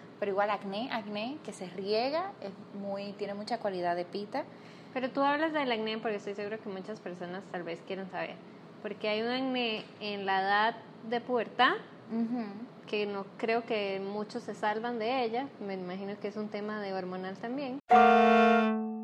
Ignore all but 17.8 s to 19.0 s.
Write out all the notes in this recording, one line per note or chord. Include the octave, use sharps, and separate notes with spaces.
A3 A#4 F5 F#5 D6